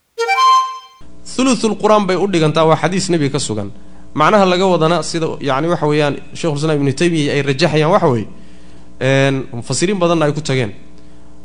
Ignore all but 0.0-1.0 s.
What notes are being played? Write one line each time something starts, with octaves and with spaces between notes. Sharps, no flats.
A#4
G5
C6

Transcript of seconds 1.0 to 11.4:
thuluth lqur-aan bay u dhigantaa waa xadiis nebiga ka sugan. Macnaha laga wadana sida yani waxa weeyaan shekhulislaam ibnu taymiya ay rajaxayaan waxa weeye. Mufasiriin badanna ay ku tageen.